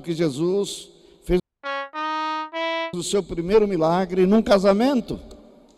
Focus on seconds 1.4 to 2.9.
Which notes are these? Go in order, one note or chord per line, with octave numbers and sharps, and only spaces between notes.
C#4
D#4
E4